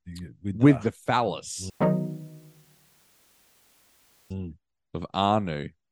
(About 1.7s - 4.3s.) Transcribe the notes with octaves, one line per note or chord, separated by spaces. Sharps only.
D3 D#3 F#3 B3 D#4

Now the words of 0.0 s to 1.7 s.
With, with the phallus